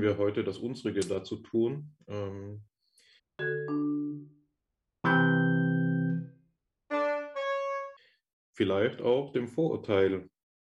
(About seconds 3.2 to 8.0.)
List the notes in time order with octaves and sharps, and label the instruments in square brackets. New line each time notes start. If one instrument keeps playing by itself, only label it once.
[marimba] D3 F#4 A4 G#6
D4
[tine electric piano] C3 E3 C4 G6
[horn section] D4
C#5